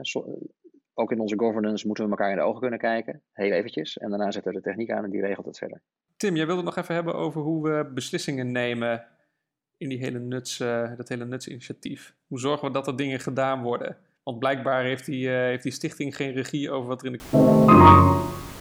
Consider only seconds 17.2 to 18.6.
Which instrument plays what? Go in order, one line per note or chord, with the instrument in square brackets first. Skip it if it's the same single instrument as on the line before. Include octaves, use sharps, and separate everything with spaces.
[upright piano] C3 D#3 A3 C4
F#2 C#3 F3 C6 D#6
A#5 C#6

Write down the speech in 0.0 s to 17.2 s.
Eh, ook in onze governance moeten we elkaar in de ogen kunnen kijken, heel eventjes. En daarna zetten we de techniek aan en die regelt het verder. Tim, jij wilde het nog even hebben over hoe we beslissingen nemen in die hele nuts, uh, dat hele nuts-initiatief. Hoe zorgen we dat er dingen gedaan worden? Want blijkbaar heeft die, uh, heeft die stichting geen regie over wat er in de